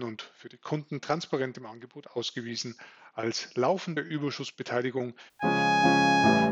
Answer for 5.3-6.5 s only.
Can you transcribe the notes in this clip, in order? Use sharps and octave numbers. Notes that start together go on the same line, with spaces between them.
C#3 F3 G#3 C#4 G#5
C#3 F3 G#3 C#4
A1 A2 E3 G3